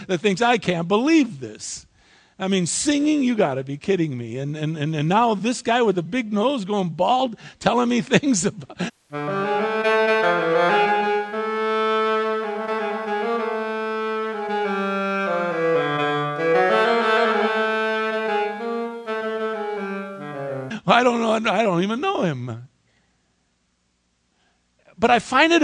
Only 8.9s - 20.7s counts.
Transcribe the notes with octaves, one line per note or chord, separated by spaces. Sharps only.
D3
G3
G#3
A3
A3
A3
F3
E3
F3
G#3
G#3
G#3
A3
G#3
A3
A3
G#3
A3
G#3
A#3
A3
G#3
G#3
G3
F3
E3
D3
D3
E3
F#3
A3
A#3
A3
A#3
A3
G#3
A3
A3
G#3
A#3
A3
A3
A3
G#3
G3
D3
C#3
C3